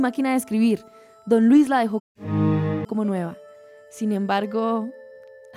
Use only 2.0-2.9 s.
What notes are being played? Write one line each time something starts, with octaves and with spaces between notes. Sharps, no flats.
G#2 D#3 G#3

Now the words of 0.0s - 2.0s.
máquina de escribir. Don Luis la dejó